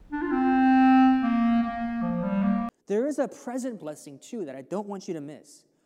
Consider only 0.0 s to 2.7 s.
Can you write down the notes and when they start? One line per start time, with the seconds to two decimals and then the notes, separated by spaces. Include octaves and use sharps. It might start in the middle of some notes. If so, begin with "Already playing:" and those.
0.12 D4
0.22 F4
0.32 C4
1.23 A#3
1.63 A#3
2.02 F3
2.23 G3
2.43 A#3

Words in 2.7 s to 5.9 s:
there is a present blessing too that I don't want you to miss.